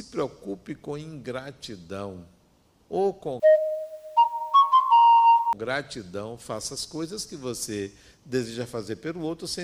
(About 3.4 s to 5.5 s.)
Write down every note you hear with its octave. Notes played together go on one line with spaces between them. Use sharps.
D#5
A#5
C#6
C6
A#5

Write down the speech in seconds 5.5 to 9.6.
gratidão, faça as coisas que você deseja fazer pelo outro sem